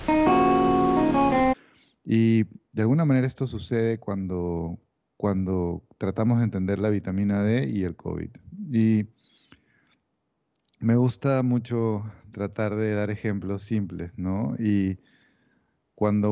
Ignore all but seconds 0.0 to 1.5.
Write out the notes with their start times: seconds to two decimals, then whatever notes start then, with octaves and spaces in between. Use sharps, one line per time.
0.08 D#4
0.26 C#3 F3 A#3 F#4
0.97 D#4
1.14 C#4
1.32 C4